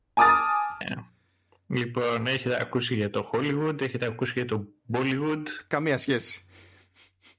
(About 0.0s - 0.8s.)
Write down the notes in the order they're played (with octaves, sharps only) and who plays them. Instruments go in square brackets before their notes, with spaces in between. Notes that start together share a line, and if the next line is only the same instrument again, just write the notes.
[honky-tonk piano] G#5 A5 D6 D#6 F6 A6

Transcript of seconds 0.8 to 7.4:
Λοιπόν, έχετε ακούσει για το Hollywood, έχετε ακούσει για το Bollywood. Καμία σχέση.